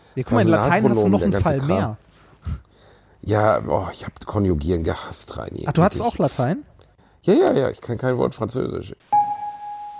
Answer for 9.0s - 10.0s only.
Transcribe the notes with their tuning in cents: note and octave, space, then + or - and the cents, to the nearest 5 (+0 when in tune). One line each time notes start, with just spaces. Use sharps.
G#5 -5